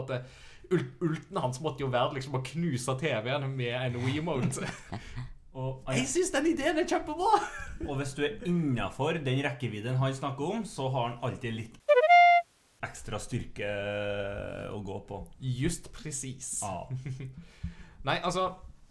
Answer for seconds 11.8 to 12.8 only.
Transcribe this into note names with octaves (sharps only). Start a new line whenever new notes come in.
D5
B4
D#5
F5